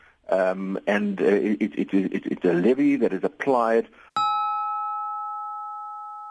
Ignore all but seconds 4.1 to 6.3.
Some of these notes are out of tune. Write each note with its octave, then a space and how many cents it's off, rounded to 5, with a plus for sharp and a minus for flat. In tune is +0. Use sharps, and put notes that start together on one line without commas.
G#5 +10 E6 -25